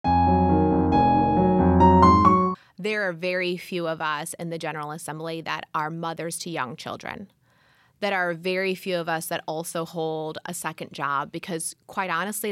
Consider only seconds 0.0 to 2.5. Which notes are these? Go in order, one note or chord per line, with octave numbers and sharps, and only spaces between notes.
F2 G#5
F#3
D#3
F2
F1 G#5
D#3
F#3
F2
F#3 A#5
G#2 C6
F#3 C#6